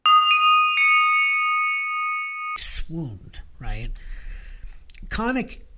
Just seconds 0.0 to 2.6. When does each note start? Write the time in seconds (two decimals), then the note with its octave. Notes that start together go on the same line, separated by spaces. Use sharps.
0.06 D#6
0.31 D#7
0.77 C#7